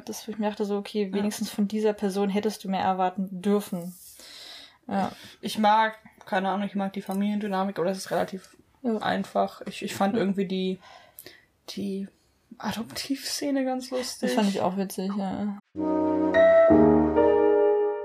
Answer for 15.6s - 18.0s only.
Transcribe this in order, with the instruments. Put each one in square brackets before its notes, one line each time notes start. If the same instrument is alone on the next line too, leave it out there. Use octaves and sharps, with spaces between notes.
[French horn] F#2 [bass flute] D#4
[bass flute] E5 [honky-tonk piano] A#6
[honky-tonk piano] D#2 A#3 G4 [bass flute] D#4 [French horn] G#4
[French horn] G#4 [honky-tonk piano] A#4 D5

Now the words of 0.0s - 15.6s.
Das, ich mir dachte so, okay, wenigstens von dieser Person hättest du mehr erwarten dürfen. Ja. Ich mag, keine Ahnung, ich mag die Familiendynamik, aber das ist relativ ja. einfach. Ich, ich fand irgendwie die, die Adoptivszene ganz lustig. Das fand ich auch witzig, ja.